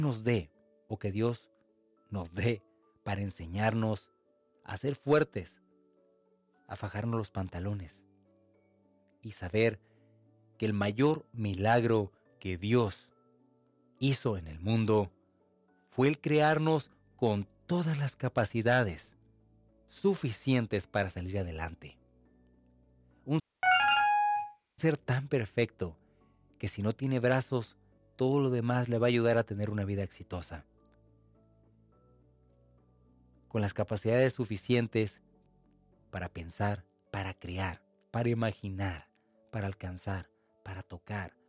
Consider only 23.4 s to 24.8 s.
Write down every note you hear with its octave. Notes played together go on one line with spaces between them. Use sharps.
F#5
F6
G#5
F6
G#5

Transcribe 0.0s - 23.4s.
nos dé o que Dios nos dé para enseñarnos a ser fuertes, a fajarnos los pantalones y saber que el mayor milagro que Dios hizo en el mundo fue el crearnos con todas las capacidades suficientes para salir adelante. Un